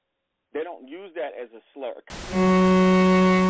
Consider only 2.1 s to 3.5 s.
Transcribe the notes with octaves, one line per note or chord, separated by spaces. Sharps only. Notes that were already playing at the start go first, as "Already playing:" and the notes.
F#3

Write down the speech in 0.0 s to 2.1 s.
They don't use that as a slur. A